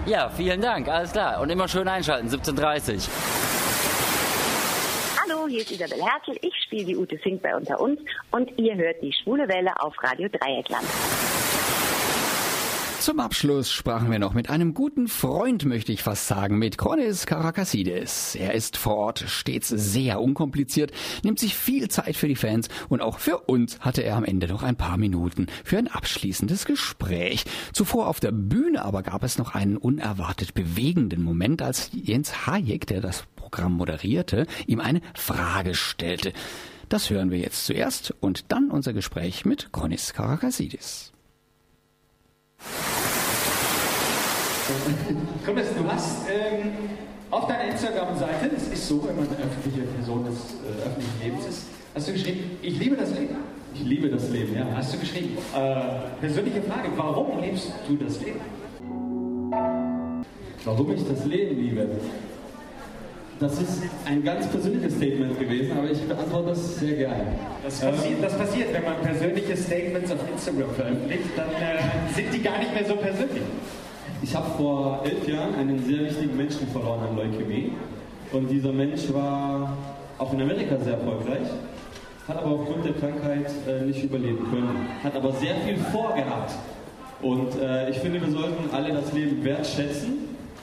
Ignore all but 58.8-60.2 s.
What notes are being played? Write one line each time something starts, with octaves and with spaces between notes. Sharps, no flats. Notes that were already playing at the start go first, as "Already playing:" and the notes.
Already playing: F#2 B3
F#3
F#3
F#2
E2 E5 A5
B3
E2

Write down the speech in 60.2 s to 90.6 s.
Warum ich das Leben liebe? Das ist ein ganz persönliches Statement gewesen, aber ich beantworte das sehr gerne. Das passiert, das passiert, wenn man persönliche Statements auf Instagram veröffentlicht, dann äh, sind die gar nicht mehr so persönlich. Ich habe vor elf Jahren einen sehr wichtigen Menschen verloren an Leukämie. Und dieser Mensch war auch in Amerika sehr erfolgreich, hat aber aufgrund der Krankheit äh, nicht überleben können, hat aber sehr viel vorgehabt. Und äh, ich finde, wir sollten alle das Leben wertschätzen